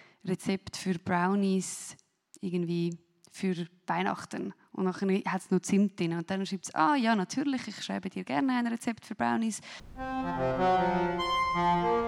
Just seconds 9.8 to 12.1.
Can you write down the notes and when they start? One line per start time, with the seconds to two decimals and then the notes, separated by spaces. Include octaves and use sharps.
9.97 C4
10.22 F3
10.35 C3
10.58 F#3
10.77 F3
11.19 C6
11.54 F3
11.83 A#3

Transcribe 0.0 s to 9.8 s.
Rezept für Brownies irgendwie für Weihnachten. Und dann hat es noch Zimt drin. Und dann schreibt es, ah ja, natürlich, ich schreibe dir gerne ein Rezept für Brownies,